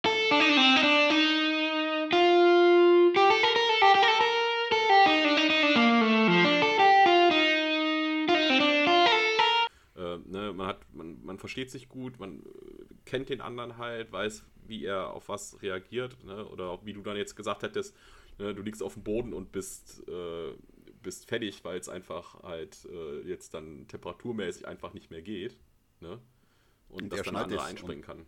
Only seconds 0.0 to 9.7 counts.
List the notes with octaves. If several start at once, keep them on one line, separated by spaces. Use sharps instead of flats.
A4
D4
D#4
D4
C4
D#4
D4
D#4
F4
G4
A4
A#4
A#4
A4
G4
G4
A#4
A4
A#4
A4
G4
D#4
D4
D#4
D#4
D4
A#3
A3
F3
D4
A4
G4
F4
D#4
F4
D#4
C4
D4
F4
A#4
A4
A#4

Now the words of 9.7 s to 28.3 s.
äh, ne, man hat, man, man versteht sich gut, man äh, kennt den anderen halt, weiß, wie er auf was reagiert, ne? oder auch wie du dann jetzt gesagt hättest, Ne, du liegst auf dem Boden und bist, äh, bist fertig, weil es einfach halt äh, jetzt dann temperaturmäßig einfach nicht mehr geht. Ne? Und, und dass dann andere einspringen kann.